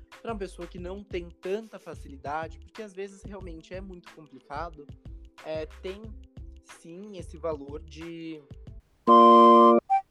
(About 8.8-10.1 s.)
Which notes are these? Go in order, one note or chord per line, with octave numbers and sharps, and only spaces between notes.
A#3 F4 D5 C6
G5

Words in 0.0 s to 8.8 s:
para uma pessoa que não tem tanta facilidade, porque às vezes realmente é muito complicado, é, tem sim esse valor de